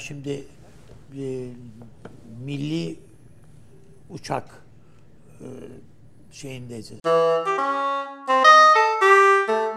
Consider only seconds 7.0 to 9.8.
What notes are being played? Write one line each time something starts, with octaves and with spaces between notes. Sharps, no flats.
E3
G4
C#4
C4
D#5
A4
G4
A3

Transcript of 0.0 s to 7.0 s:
şimdi e, milli uçak e, şeyindeyiz,